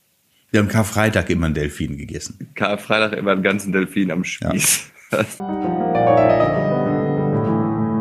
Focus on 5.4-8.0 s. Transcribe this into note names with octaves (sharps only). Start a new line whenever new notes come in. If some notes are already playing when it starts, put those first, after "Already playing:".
Already playing: G3 F#5
D#4
F3
A#3
A#2 D5
D#4 C#5
E5
F3 D#5
D3 D#5
G3
B3
D3
D3
G3
A2
E3
A3
A2